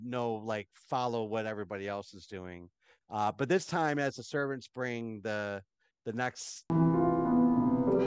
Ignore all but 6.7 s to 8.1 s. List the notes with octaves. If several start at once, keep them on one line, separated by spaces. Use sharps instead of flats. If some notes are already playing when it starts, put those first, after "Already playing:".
Already playing: C3 E3
F4
B3
C3
G3